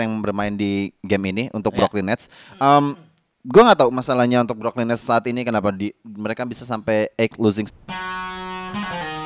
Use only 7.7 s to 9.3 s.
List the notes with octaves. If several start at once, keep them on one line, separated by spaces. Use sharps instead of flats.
F#3
G#3
F#3
F3
D#3